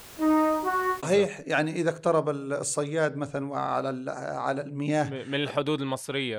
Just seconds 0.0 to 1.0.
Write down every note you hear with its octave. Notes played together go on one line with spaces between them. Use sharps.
D#4
F#4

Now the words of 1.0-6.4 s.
صحيح يعني إذا اقترب الصياد مثلا على على المياه. من الحدود المصرية.